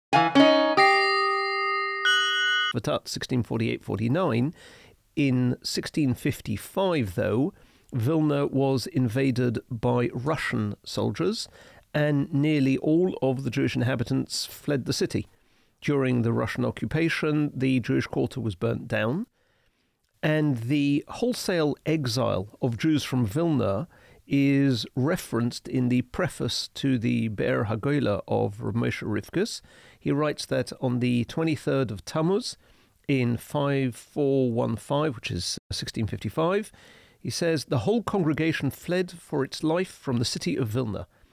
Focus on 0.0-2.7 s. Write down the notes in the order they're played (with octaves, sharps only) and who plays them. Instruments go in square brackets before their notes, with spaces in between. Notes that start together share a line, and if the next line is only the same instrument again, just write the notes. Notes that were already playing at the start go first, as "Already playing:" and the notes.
[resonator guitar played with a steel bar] E3 F5 G#5
C#4 D#4
[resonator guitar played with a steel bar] G4 [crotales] D#6 A#6 C7
[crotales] F#6 F#7